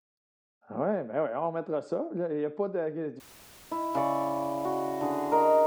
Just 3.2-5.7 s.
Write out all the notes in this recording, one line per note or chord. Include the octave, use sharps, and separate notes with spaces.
E4
C#3 D5 C#6
F#4
D3 G#4
A#4 D#5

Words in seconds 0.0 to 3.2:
Oui, ben ouais, on remettra ça. Il y a pas de.